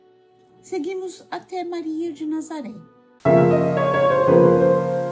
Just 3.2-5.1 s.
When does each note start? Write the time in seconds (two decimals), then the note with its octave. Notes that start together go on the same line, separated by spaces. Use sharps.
3.25 C#3 F3 A#3 E5
3.51 D#5
3.77 C#5
3.94 C#5
4.10 C5
4.27 C#3 F3 A#3 B4
4.45 C5
4.60 C5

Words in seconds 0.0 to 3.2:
seguimos até Maria de Nazaré,